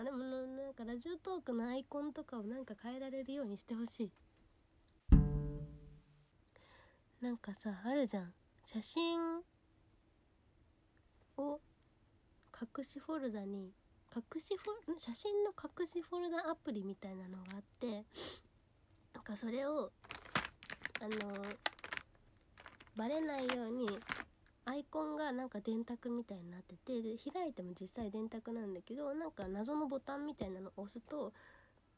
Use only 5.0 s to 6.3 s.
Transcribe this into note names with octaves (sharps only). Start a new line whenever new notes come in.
D3